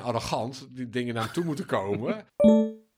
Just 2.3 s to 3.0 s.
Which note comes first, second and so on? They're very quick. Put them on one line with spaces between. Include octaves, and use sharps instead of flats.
D5 A3 A4